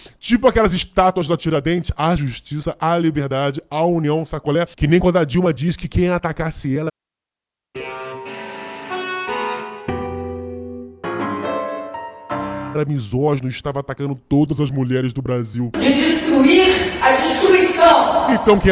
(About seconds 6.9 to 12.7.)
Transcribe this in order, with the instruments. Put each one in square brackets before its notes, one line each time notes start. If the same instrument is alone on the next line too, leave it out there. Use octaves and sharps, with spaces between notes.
[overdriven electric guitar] C3 [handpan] G4 A#4
[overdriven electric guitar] C#3 A3
[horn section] F#4
[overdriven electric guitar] A3 F4 [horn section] B3 A#5 [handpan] G#4
[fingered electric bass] F2 [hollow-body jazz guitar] B3 F#4 G4
[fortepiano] A1 F3 G#4 C#6
G2 G#3 C#4 C6 E6
D4 A4 C5 C#5 E5
A#5
C2 G2 D5 C6 E6